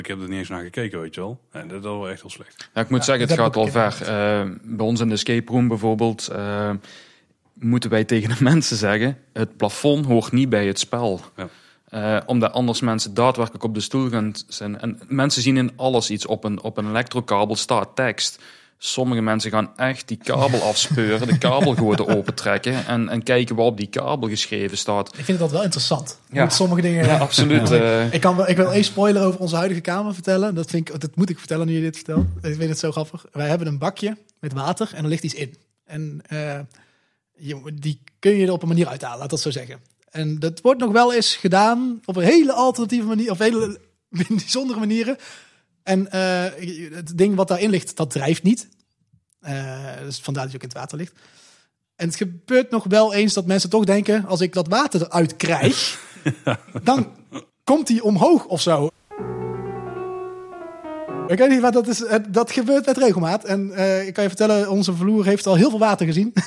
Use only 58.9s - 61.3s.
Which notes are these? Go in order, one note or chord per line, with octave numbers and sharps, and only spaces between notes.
G#4
B1 B2 G3 A4
A4
A4
G4
G4
F#4
F4
F#4
F4
E4
D#4
C#3 E3 F#4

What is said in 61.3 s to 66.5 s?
Ik weet niet wat dat is. Dat gebeurt met regelmaat. En eh, ik kan je vertellen, onze vloer heeft al heel veel water gezien.